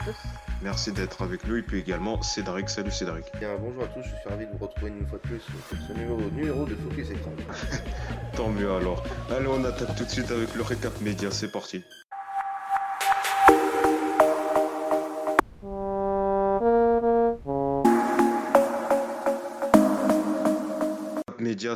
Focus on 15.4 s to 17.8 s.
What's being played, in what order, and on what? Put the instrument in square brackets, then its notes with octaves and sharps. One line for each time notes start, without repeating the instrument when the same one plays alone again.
[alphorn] G3
A#3
A#3
C#3